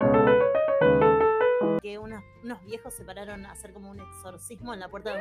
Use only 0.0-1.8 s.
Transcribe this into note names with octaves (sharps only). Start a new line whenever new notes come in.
C#2 B2 G#3 C#5
A4
B4
C#5
D#5
C#5
D#2 C#3 G#3 B4
A4
A4
B4
E3 G#3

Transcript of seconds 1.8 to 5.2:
Que unos, unos viejos se pararon a hacer como un exorcismo en la puerta de